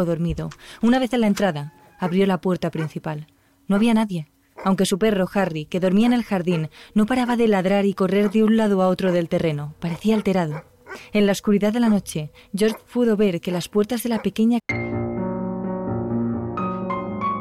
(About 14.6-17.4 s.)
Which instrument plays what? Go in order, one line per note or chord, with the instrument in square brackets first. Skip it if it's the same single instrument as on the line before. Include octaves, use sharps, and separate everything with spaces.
[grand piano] A#1 C7
A#1
F#3
F#3
F#3
A#1
A#2
A#1
F#3 D#6
F#3
C6
G#2
C#6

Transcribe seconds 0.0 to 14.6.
dormido. Una vez en la entrada, abrió la puerta principal. No había nadie, aunque su perro Harry, que dormía en el jardín, no paraba de ladrar y correr de un lado a otro del terreno. Parecía alterado. En la oscuridad de la noche, George pudo ver que las puertas de la pequeña